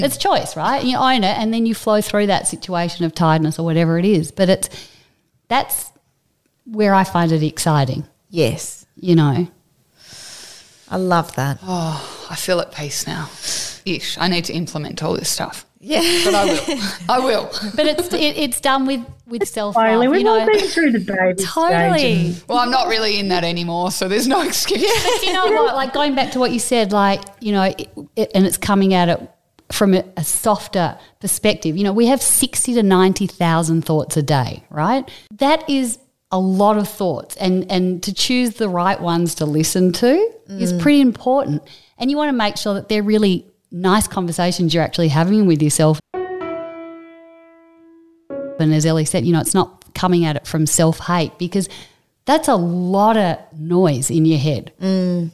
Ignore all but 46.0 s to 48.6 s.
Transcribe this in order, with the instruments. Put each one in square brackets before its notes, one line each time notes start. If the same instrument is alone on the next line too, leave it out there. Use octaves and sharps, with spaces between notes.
[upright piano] F#4
E4
C#4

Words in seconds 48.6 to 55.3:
And as Ellie said, you know, it's not coming at it from self hate because that's a lot of noise in your head mm.